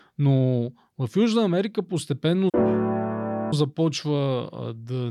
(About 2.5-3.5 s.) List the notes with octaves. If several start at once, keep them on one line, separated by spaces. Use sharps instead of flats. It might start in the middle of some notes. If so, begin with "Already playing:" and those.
A2 F#3 D4 B4